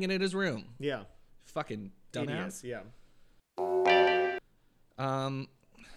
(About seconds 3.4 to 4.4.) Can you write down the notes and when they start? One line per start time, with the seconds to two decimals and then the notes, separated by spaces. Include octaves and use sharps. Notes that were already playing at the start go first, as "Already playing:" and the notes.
3.58 F2 F#4
3.86 F2 G4 D5
4.07 G4